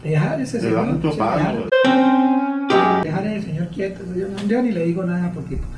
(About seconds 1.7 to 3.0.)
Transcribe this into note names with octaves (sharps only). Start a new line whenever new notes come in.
C5
C4 C#4
F#2 G#3 G4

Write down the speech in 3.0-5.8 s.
dejar ese señor quieto. Yo ni le digo nada porque